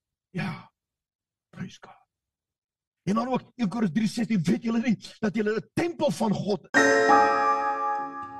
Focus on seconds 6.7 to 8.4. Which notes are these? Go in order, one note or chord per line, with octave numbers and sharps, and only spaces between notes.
C#4 F4 A4 G6 A#6
G#5 D6 D#6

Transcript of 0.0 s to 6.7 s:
Ja. Prys God. En dan ook 1 Korintiërs 3:16 weet julle nie dat julle 'n tempel van God